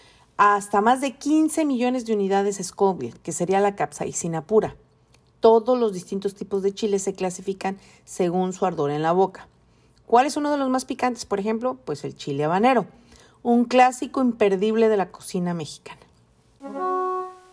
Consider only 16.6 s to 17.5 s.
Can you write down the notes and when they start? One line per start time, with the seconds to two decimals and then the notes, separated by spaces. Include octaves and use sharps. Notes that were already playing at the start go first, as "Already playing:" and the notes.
16.61 C#4
16.67 G#3
16.72 C#4
16.78 F#4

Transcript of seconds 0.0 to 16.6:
hasta más de 15 millones de unidades Scoville, que sería la capsaicina pura. Todos los distintos tipos de chiles se clasifican según su ardor en la boca. ¿Cuál es uno de los más picantes, por ejemplo? Pues el chile habanero, un clásico imperdible de la cocina mexicana.